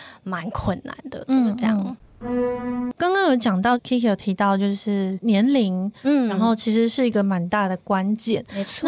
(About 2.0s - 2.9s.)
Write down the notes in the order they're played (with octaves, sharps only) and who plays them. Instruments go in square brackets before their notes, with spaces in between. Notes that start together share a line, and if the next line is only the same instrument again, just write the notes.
[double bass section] B3